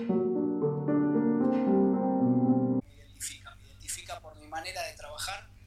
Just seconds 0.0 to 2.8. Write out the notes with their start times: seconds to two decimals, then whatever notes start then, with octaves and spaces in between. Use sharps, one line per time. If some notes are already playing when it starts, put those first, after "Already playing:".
Already playing: A#3
0.09 F#3
0.35 D4
0.62 D3
0.88 D4
1.14 A#3
1.40 C4
1.67 G3
1.93 C4
2.19 B2
2.45 C4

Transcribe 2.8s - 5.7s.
me identifica. Me identifica por mi manera de trabajar,